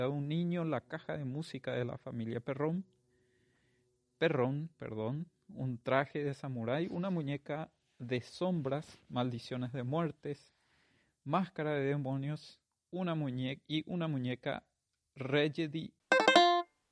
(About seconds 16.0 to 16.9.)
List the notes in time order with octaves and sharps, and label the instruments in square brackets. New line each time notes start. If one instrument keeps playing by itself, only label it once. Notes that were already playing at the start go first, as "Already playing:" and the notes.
[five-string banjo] C5
A4
C5
F4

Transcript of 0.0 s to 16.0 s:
de un niño, la caja de música de la familia Perrón, Perrón, perdón, un traje de samurái, una muñeca de sombras, maldiciones de muertes, máscara de demonios, una muñeca y una muñeca Regedi